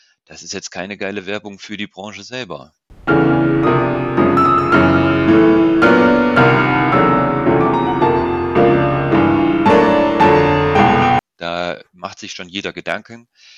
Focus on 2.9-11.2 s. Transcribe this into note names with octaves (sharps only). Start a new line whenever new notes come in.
E2 C#3 E3 A3 D4 F6
C3 F3 A#3 D4 D#6
F#2 C#3 F3 G#3 C#4 D#6
E6
D#6
E6
F#2 C#3 E3 F6
A2 E3 A3
A#2 F#3 B3 D4 F6
C2 C3 D#3 F6
E2 C#3 F#3 A3 D4 E6
E2 C3 F3 A3 C#4
D6
A#5
F#5
F2 C3 F3 A#3 A5
C#2 C#3 F3 A#3 D4
G2 E3 G#3
A2 F#3 A#3 D4 A5
F2 D3 F#3 A5
C2 B2 G#3 G5
G5